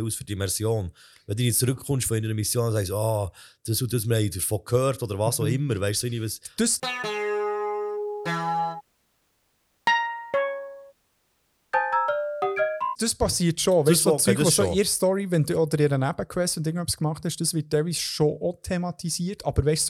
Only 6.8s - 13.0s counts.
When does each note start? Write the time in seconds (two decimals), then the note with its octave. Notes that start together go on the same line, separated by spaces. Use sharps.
6.83 B3
7.04 G#3
8.25 E3
9.87 A#5
10.34 C#5
11.73 C5 G#5 A5 D#6 G6 A6
11.92 G#5 A#5 E6 G#6
12.08 D5 F6
12.42 G4 F#5 D#6
12.56 D#5 F6 G#6 D7
12.81 B5 C6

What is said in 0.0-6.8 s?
aus für die Immersion. Wenn du jetzt zurückkommst von einer Mission und sagst, ah, das und das, wir haben davon gehört oder was auch immer, weißt du, so was. Das,